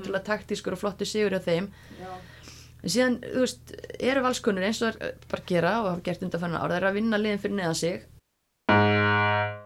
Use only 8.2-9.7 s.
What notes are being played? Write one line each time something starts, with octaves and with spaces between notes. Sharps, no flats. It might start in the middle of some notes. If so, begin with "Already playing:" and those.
G#2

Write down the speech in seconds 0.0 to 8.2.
ótrúlega taktískur og flottu sigur á þeim. Já. En síðan, þú veist, eru valskonur eins og það er bara gera og hafa gert undanfæna ár, það er að vinna liðin fyrir neðan sig,